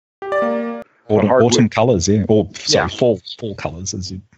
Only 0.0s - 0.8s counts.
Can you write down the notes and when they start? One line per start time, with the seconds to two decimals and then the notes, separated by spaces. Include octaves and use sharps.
0.22 G4
0.32 D5
0.42 A#3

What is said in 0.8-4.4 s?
Autumn, autumn colours, yeah, or sorry, Yeah. fall fall colours, as you